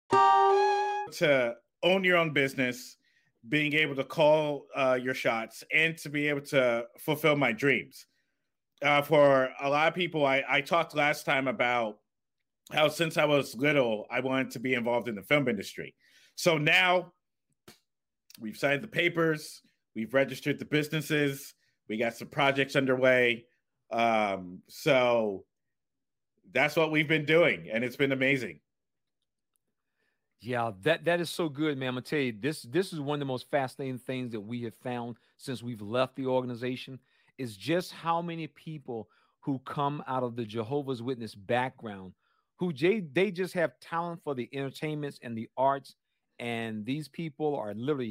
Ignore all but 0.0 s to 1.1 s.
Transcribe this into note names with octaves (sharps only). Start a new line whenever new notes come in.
G4 A#5
G#5